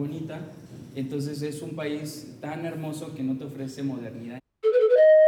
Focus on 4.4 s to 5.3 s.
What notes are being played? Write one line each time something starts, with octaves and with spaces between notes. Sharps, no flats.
A4
B4
A4
B4
D#5